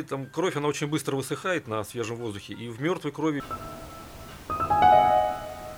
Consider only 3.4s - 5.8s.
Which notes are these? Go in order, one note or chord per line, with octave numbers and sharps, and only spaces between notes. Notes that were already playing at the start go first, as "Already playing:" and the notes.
Already playing: E6
E6
D#6
E6
G#5
F#5
D#5